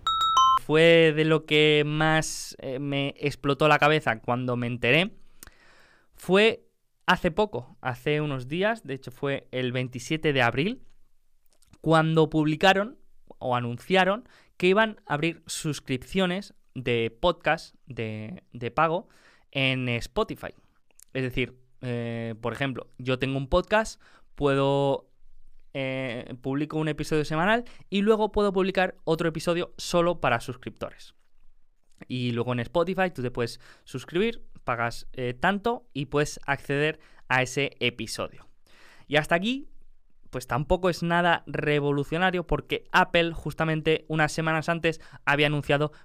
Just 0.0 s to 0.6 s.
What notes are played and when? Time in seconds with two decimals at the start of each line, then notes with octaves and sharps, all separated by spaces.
0.07 E6
0.21 E6
0.37 C6